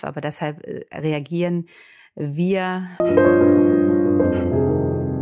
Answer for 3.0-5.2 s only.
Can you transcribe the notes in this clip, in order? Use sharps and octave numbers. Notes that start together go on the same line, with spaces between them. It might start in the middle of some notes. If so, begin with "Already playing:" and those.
Already playing: F3 D#5
G2
C5
F3 C#5
G2
F3
G2
F3
G2
F2 C5
F2
C3 G#4
D#3
F2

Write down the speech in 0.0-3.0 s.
Aber deshalb äh, reagieren wir